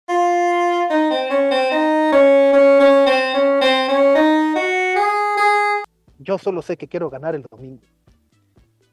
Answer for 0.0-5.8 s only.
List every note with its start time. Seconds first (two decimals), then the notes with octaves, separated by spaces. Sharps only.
0.09 F4
0.90 D#4
1.10 C4
1.30 C#4
1.51 C4
1.72 D#4
2.12 C#4
2.53 C#4
2.80 C#4
3.07 C4
3.34 C#4
3.61 C4
3.88 C#4
4.15 D#4
4.56 F#4
4.96 G#4
5.37 G#4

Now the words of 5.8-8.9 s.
yo solo sé que quiero ganar el domingo.